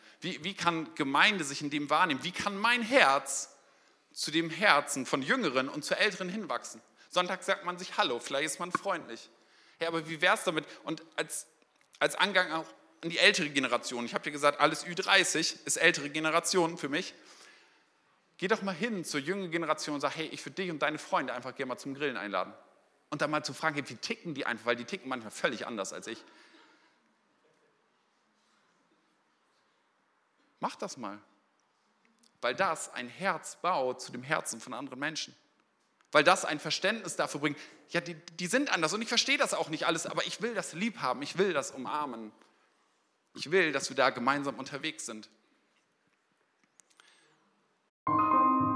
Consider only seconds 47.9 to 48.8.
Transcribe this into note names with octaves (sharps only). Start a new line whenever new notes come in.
D#3 C6
D#6
C4 C6
D#3